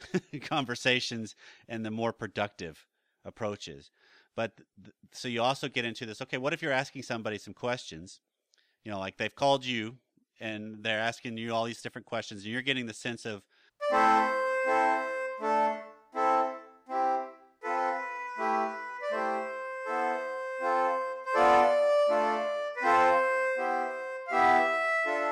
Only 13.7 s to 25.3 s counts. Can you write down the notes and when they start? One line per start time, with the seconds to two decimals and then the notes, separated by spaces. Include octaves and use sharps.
13.82 D5
13.91 A3 C4 E4 A4 C5
14.66 C4 E4 A4
15.40 A3 D4 A4
16.15 C4 E4 A4
16.89 C4 E4 G4
17.63 C4 F4 A4 B4
18.38 A3 E4 G4
19.02 D5
19.11 A3 E4 G4 C5
19.85 B3 E4 A4
20.61 C4 F4 A4
21.25 C5
21.34 B3 F4 A4 D5
22.09 A3 D4 F4 A4
22.76 B4
22.82 C4 F4 A4 C5
23.57 B3 E4 G4
24.27 F5
24.31 B3 E4 G4 E5
25.06 D4 F4 A4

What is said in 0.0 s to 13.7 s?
conversations and the more productive approaches. But th- so you also get into this. Okay, what if you're asking somebody some questions? You know, like they've called you and they're asking you all these different questions and you're getting the sense of